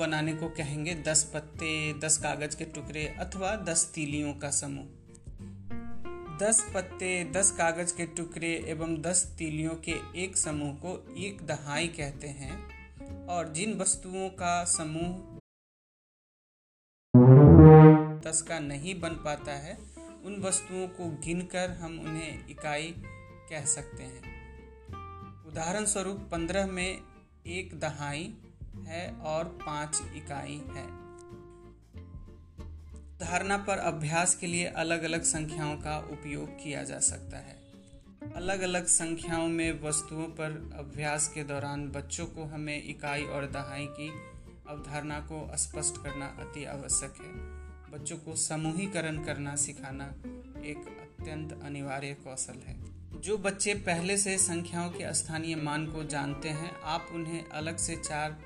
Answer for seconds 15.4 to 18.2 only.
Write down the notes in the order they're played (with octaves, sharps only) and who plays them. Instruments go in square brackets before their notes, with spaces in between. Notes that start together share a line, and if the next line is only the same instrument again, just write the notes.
[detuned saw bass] B2
C3
D3
E2
D#3